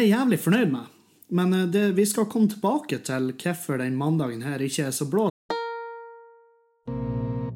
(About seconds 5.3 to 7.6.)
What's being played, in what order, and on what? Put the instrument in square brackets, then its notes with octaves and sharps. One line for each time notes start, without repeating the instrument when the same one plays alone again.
[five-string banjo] A#4
[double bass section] A#1 [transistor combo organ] C3 A#3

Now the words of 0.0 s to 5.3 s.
er jeg jævlig fornøyd med. Men det, vi skal komme tilbake til hvorfor den mandagen her ikke er så blå